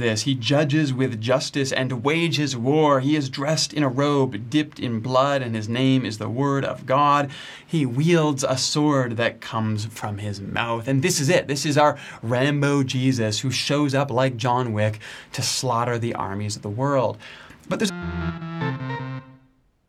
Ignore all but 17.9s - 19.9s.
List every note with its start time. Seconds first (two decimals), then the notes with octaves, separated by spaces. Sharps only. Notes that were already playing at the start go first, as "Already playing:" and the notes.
Already playing: F3
18.02 E2
18.21 E3
18.41 E3
18.61 C3 A4
18.80 C3
18.90 A#4
18.99 C3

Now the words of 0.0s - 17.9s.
this He judges with justice and wages war. He is dressed in a robe dipped in blood, and his name is the Word of God. He wields a sword that comes from his mouth. And this is it. This is our Rambo Jesus who shows up like John Wick to slaughter the armies of the world. But there's